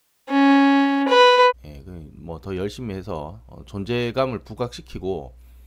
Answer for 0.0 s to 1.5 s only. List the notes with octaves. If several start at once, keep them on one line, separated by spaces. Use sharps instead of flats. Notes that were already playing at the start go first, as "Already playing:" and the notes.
C#4
B4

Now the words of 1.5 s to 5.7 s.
예, 그 뭐더 열심히 해서 어, 존재감을 부각시키고